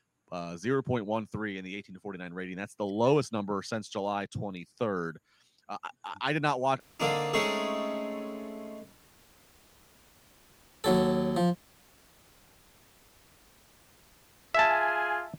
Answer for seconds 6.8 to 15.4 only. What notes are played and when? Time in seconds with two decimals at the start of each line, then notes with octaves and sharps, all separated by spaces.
7.00 D3 A#3 C4 D4 D#4
7.33 G#3 A3 C4 C#4 D#4 G#4
10.84 D#2 F#3 A4
11.37 F3
14.55 F4 G#4 E5 G#5 A5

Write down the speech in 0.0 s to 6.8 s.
uh, 0.13 in the 18 to 49 rating. That's the lowest number since July 23rd. I, I, did not watch.